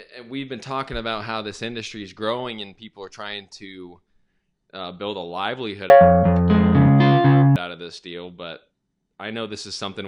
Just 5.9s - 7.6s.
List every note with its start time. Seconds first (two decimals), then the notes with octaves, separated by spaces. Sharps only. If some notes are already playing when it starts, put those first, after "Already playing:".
Already playing: C#5 F5
6.01 F2
6.25 F2
6.50 G#3
6.75 C#3
7.00 F4
7.24 C#3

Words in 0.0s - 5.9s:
and we've been talking about how this industry is growing and people are trying to uh, build a livelihood